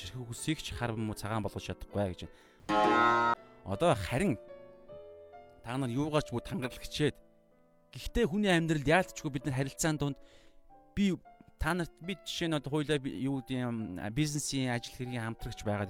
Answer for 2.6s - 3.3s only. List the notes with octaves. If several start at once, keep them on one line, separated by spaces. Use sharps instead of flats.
G#2
A#2